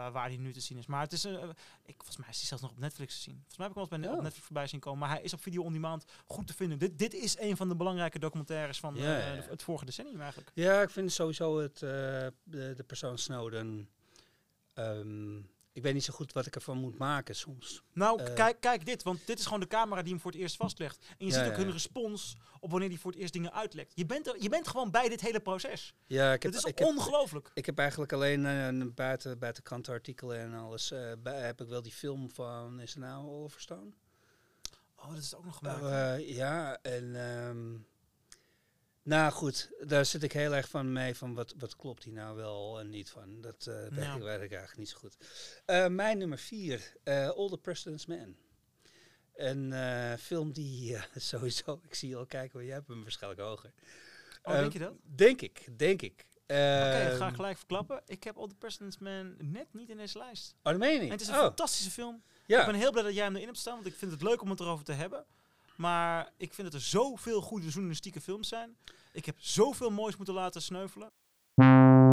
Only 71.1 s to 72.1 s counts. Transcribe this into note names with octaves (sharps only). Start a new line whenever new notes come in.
C3